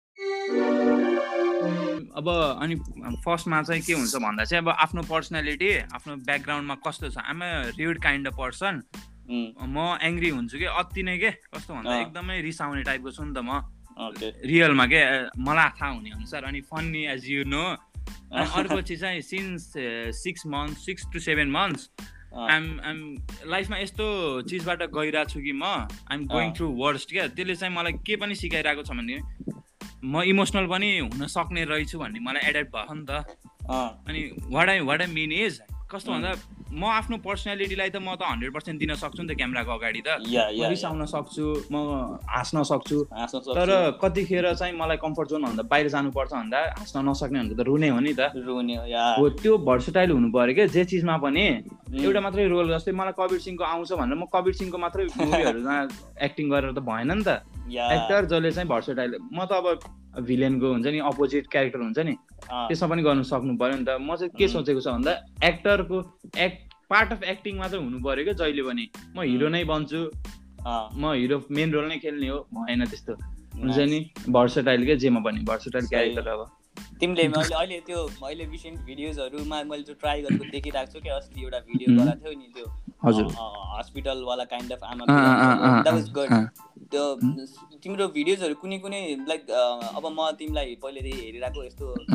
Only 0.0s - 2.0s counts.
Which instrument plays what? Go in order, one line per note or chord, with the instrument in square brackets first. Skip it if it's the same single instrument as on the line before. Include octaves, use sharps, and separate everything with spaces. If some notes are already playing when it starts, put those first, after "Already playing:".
[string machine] G4 B6 C#7
B3 D4 F#4 A#4 D5
F4 C#5 D5 G5
F3 D#4 C5 D5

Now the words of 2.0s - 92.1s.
अब अनि फर्स्टमा चाहिँ के हुन्छ भन्दा चाहिँ अब आफ्नो पर्सनालिटी आफ्नो ब्याकग्राउन्डमा कस्तो छ? I'm rude kind of person म एङ्ग्री हुन्छु कि? अति नै के? कस्तो भन्दा एकदमै रिसाउने टाइपको छु नि त म। रियलमा के? मलाई थाहा हुने अनुसार। अनि फन्नी एज यु नो अर्को चिज चाहिँ since six month six to seven months I'm I'm लाइफमा यस्तो चिजबाट गइरहेको छु कि म आइएम गोइङ थ्रु वर्स्ट क्या। त्यसले चाहिँ मलाई के पनि सिकाइरहेको छ भने म इमोसनल पनि हुन सक्ने रहेछु भन्ने मलाई एडेप्ट भयो नि त। अनि what I what I mean is कस्तो भन्दा म आफ्नो पर्सनालिटीलाई त म त हन्ड्रेड पर्सेन्ट दिन सक्छु नि त क्यामेराको अगाडि त। रिसाउन सक्छु म हाँस्न सक्छु। तर कतिखेर चाहिँ मलाई कम्फर्ट जोन भन्दा बाहिर जानुपर्छ भन्दा हाँस्न नसक्ने भनेको त रुने हो नि त। रुने हो त्यो भर्सटाइल हुनु पऱ्यो क्या जे चिजमा पनि। एउटा मात्रै रोल जस्तै मलाई कबिर सिंहको आउँछ भनेर म कबिर सिंहको मात्रै मुभीहरूमा एक्टिङ गरेर त भएन नि त। एक्टर जसले चाहिँ भर्सटाइल म त अब भिलेनको हुन्छ नि अपोजिट क्यारेक्टर हुन्छ नि त्यसमा पनि गर्नु सक्नु पऱ्यो नि त। म चाहिँ के सोचेको छ भन्दा एक्टरको एक्ट पार्ट अफ एक्टिङ मात्रै हुनु पऱ्यो क्या जहिले पनि। म हिरो नै बन्छु। म हिरो मेन रोल नै खेल्ने हो। भएन त्यस्तो। हुन्छ नि भर्सटाइल क्या जेमा पनि। भर्सटाइल क्यारेक्टर अब। तिमीले मैले अहिले त्यो अहिले रिसेन्ट भिडियोजहरूमा मैले त्यो ट्राई गरेको देखिरहेको छु कि अस्ति एउटा भिडियो गराएको थियो नि त्यो। हस्पिटलवाला काइन्ड अफ आमा द्याट वाज गुड त्यो तिम्रो भिडियोजहरू कुनै कुनै लाइक अब म तिमीलाई पहिलेदेखि हेरिरहेको यस्तो